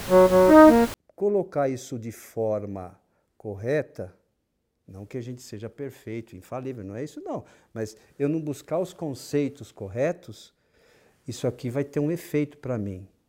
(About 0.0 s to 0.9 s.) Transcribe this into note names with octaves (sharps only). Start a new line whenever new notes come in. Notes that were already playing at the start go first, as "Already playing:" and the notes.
F#3
F#3
D#4
A#3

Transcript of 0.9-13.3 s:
colocar isso de forma correta, não que a gente seja perfeito, infalível, não é isso não, mas eu não buscar os conceitos corretos, isso aqui vai ter um efeito para mim.